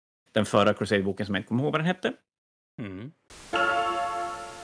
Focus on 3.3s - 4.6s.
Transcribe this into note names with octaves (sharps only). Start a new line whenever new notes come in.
F4 A4 C#5 E6 F6 F7